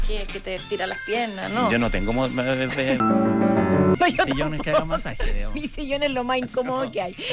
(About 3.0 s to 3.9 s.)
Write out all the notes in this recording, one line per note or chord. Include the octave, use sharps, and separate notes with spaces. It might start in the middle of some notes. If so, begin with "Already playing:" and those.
Already playing: A2 E6
G3 C#4
A2
G3 C#4
F#2
D3 F#3